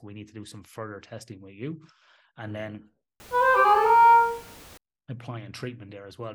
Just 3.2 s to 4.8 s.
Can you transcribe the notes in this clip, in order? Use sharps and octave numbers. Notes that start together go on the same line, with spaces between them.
B4
C5
G4
G#4
A4
A#4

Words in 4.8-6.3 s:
applying treatment there as well.